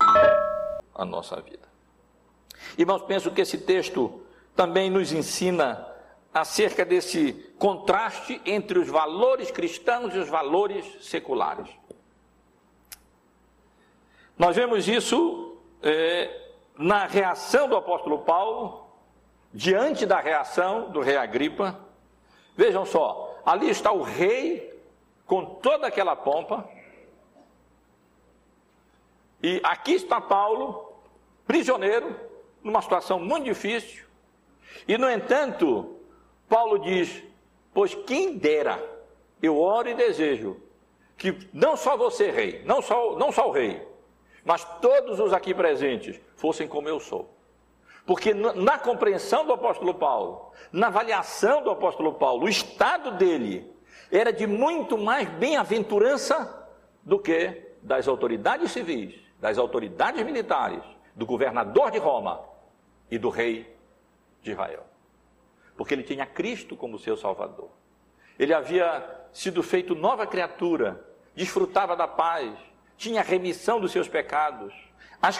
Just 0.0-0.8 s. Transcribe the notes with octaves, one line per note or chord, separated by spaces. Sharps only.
E6
C#6
D#5
D5